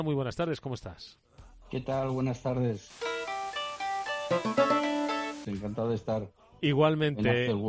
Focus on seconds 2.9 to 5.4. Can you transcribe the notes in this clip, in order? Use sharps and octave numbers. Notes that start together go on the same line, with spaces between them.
E4 A#4
G4
D5 A5
G4
D5 A5
F3 E4
A3
C#4 A4 C#5 E5
D4
E4
A4 C#5 E5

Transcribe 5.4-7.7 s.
Encantado de estar. En Igualmente,